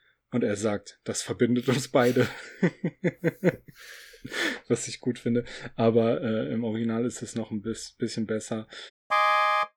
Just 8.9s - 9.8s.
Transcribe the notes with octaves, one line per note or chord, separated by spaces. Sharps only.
D#5 G#5 C6 D6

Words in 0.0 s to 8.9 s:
Und er sagt, das verbindet uns beide. Was ich gut finde. Aber äh, im Original ist es noch ein bisschen besser.